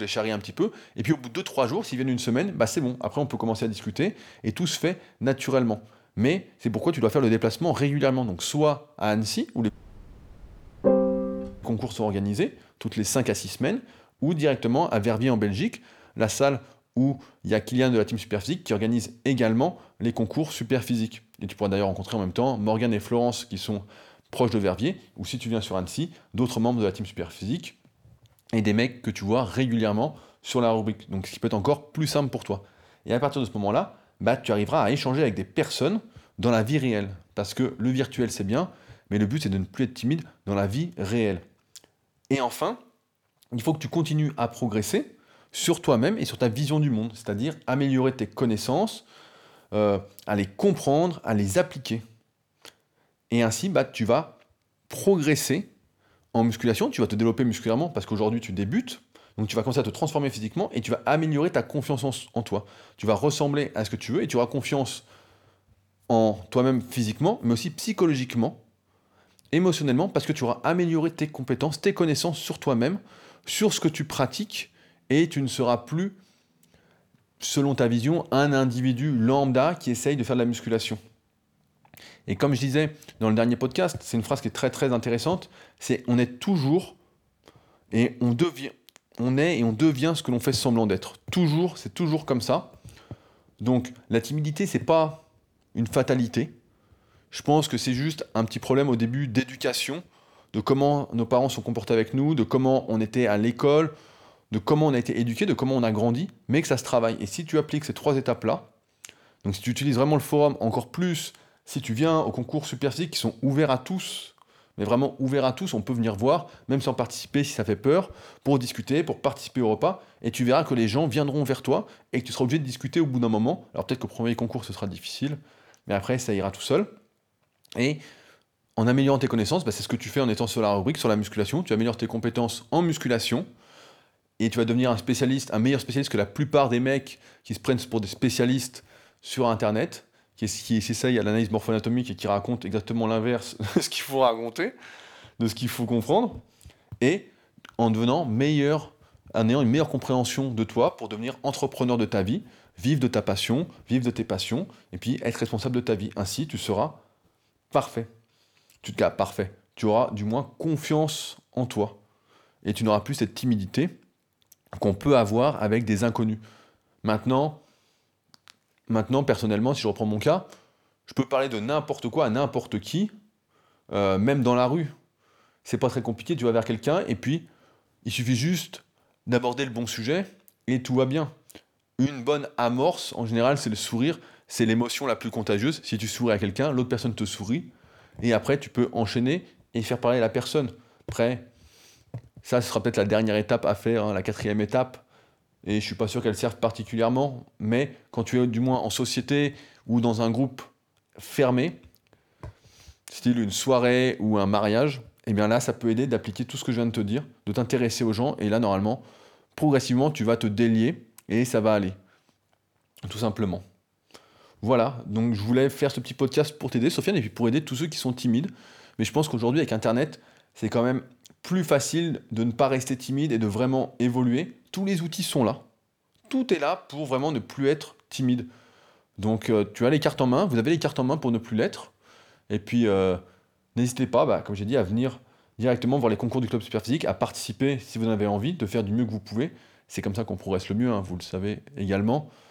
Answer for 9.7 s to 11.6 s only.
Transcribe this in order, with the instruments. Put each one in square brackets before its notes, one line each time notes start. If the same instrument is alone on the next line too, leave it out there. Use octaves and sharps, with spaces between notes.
[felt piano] G3 C4 G4 C5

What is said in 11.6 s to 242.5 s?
concours sont organisés, toutes les 5 à 6 semaines, ou directement à Verviers en Belgique, la salle où il y a Kylian de la team Superphysique qui organise également les concours Superphysique. Et tu pourras d'ailleurs rencontrer en même temps Morgan et Florence qui sont proches de Verviers, ou si tu viens sur Annecy, d'autres membres de la team Superphysique et des mecs que tu vois régulièrement sur la rubrique. Donc ce qui peut être encore plus simple pour toi. Et à partir de ce moment-là, bah, tu arriveras à échanger avec des personnes dans la vie réelle. Parce que le virtuel, c'est bien, mais le but, c'est de ne plus être timide dans la vie réelle. Et enfin, il faut que tu continues à progresser sur toi-même et sur ta vision du monde, c'est-à-dire améliorer tes connaissances, euh, à les comprendre, à les appliquer. Et ainsi, bah, tu vas progresser en musculation, tu vas te développer musculairement parce qu'aujourd'hui tu débutes, donc tu vas commencer à te transformer physiquement et tu vas améliorer ta confiance en, toi. Tu vas ressembler à ce que tu veux et tu auras confiance en toi-même physiquement, mais aussi psychologiquement, émotionnellement, parce que tu auras amélioré tes compétences, tes connaissances sur toi-même, sur ce que tu pratiques, et tu ne seras plus, selon ta vision, un individu lambda qui essaye de faire de la musculation. Et comme je disais dans le dernier podcast, c'est une phrase qui est très très intéressante, c'est on est toujours et on devient on est et on devient ce que l'on fait semblant d'être. Toujours, c'est toujours comme ça. Donc la timidité, c'est pas une fatalité. Je pense que c'est juste un petit problème au début d'éducation, de comment nos parents sont comportés avec nous, de comment on était à l'école, de comment on a été éduqué, de comment on a grandi, mais que ça se travaille. Et si tu appliques ces trois étapes-là, donc si tu utilises vraiment le forum encore plus si tu viens au concours Super Physique qui sont ouverts à tous, mais vraiment ouverts à tous, on peut venir voir, même sans participer si ça fait peur, pour discuter, pour participer au repas, et tu verras que les gens viendront vers toi et que tu seras obligé de discuter au bout d'un moment. Alors peut-être qu'au premier concours ce sera difficile, mais après ça ira tout seul. Et en améliorant tes connaissances, bah, c'est ce que tu fais en étant sur la rubrique, sur la musculation, tu améliores tes compétences en musculation, et tu vas devenir un spécialiste, un meilleur spécialiste que la plupart des mecs qui se prennent pour des spécialistes sur Internet qui, qui s'essaye à l'analyse morpho-anatomique et qui raconte exactement l'inverse de ce qu'il faut raconter, de ce qu'il faut comprendre, et en devenant meilleur, en ayant une meilleure compréhension de toi pour devenir entrepreneur de ta vie, vivre de ta passion, vivre de tes passions, et puis être responsable de ta vie. Ainsi, tu seras parfait. Tu te cas parfait. Tu auras du moins confiance en toi. Et tu n'auras plus cette timidité qu'on peut avoir avec des inconnus. Maintenant, Maintenant, personnellement, si je reprends mon cas, je peux parler de n'importe quoi à n'importe qui, euh, même dans la rue. C'est pas très compliqué, tu vas vers quelqu'un et puis il suffit juste d'aborder le bon sujet et tout va bien. une bonne amorce, en général, c'est le sourire, c'est l'émotion la plus contagieuse. Si tu souris à quelqu'un, l'autre personne te sourit, et après, tu peux enchaîner et faire parler la personne. Après, ça, ce sera peut-être la dernière étape à faire, hein, la quatrième étape, et je suis pas sûr qu'elle serve particulièrement, mais quand tu es du moins en société ou dans un groupe fermé, style une soirée ou un mariage, et eh bien là, ça peut aider d'appliquer tout ce que je viens de te dire, de t'intéresser aux gens, et là, normalement, progressivement, tu vas te délier et ça va aller. Tout simplement. Voilà, donc je voulais faire ce petit podcast pour t'aider, Sofiane, et puis pour aider tous ceux qui sont timides. Mais je pense qu'aujourd'hui, avec Internet, c'est quand même plus facile de ne pas rester timide et de vraiment évoluer. Tous les outils sont là. Tout est là pour vraiment ne plus être timide. Donc euh, tu as les cartes en main, vous avez les cartes en main pour ne plus l'être. Et puis euh, n'hésitez pas, bah, comme j'ai dit, à venir directement voir les concours du club Superphysique, à participer si vous en avez envie, de faire du mieux que vous pouvez. C'est comme ça qu'on progresse le mieux, hein, vous le savez également